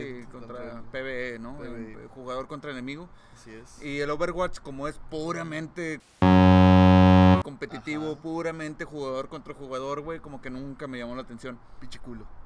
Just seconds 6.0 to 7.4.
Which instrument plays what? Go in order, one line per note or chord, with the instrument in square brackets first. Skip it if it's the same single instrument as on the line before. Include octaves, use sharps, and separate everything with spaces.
[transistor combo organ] F#2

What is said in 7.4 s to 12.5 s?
competitivo, Ajá. puramente jugador contra jugador, güey, como que nunca me llamó la atención. Pinche culo.